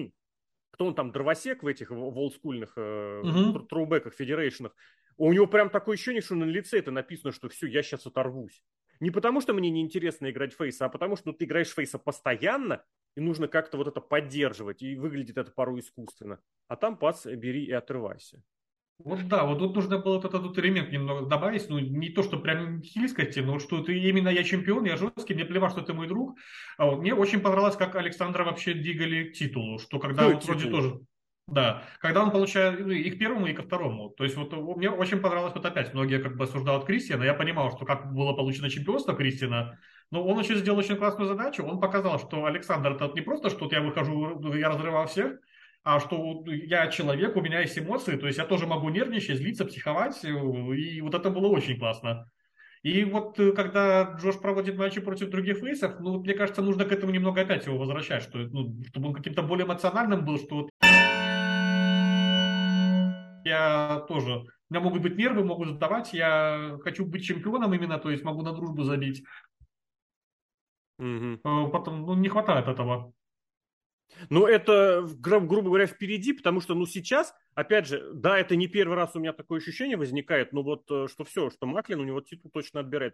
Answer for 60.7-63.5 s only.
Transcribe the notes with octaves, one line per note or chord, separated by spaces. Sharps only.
F#3 A3 A#5 F#6 A6 D7 E7 F#7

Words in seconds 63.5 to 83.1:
я тоже, у меня могут быть нервы, могут сдавать, я хочу быть чемпионом именно, то есть могу на дружбу забить. Угу. Потом, ну, не хватает этого. Ну, это, гру- грубо говоря, впереди, потому что, ну, сейчас, опять же, да, это не первый раз у меня такое ощущение возникает, но вот э, что все, что Маклин у него титул точно отбирает.